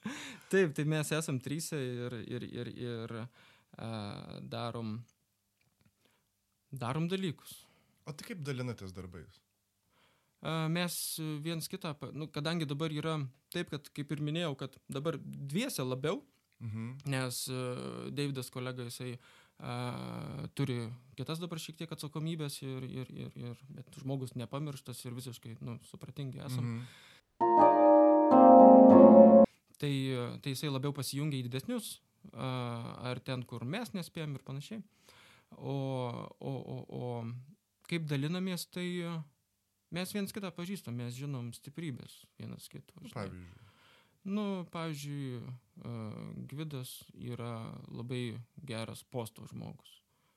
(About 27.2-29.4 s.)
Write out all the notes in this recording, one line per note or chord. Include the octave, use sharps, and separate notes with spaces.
F4 A#4
D#4 G#4 D5
C3 A#3 C4
G#3
A2 F#3 C#4 F4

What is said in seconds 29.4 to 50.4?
Tai, tai jisai labiau pasijungia į didesnius, a, ar ten, kur mes nespėjom ir panašiai. O, o, o, o kaip dalinamės, tai mes viens kitą pažįstam, mes žinom stiprybės vienas kito. Pavyzdžiui. Nu, pavyzdžiui, Gvidas yra labai geras posto žmogus